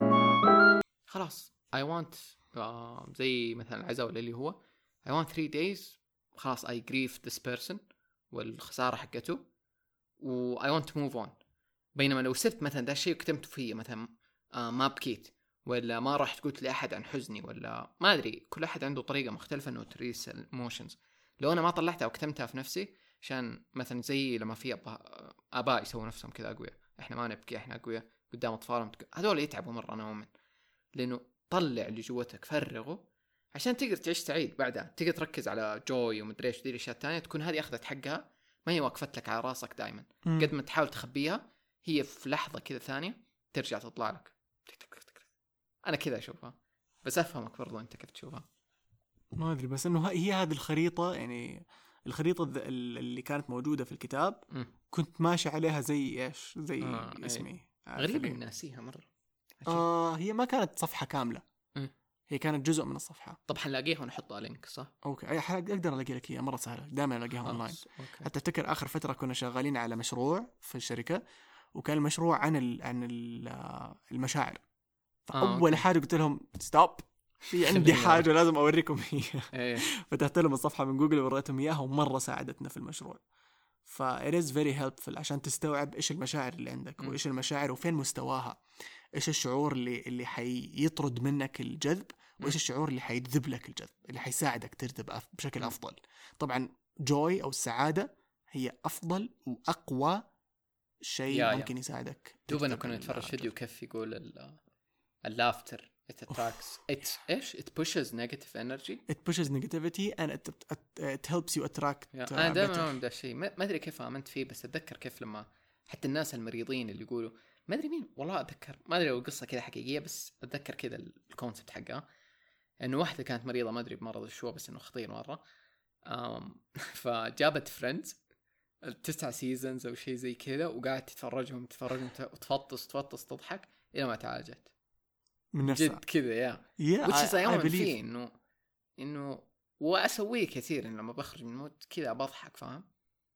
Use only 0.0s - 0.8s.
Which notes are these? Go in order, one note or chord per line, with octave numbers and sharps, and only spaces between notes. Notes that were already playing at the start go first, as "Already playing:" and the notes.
Already playing: A#2 G#3 C#4 E4
C#6
G#3 E4 G4 E6
F6